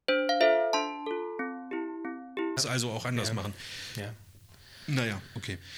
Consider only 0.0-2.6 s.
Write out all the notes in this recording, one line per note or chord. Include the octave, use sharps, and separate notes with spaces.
D4 C5
F5
F4 A4 C5 E5
D4 A5 C6
F4 A4
C4
E4 G4
C4
E4 G4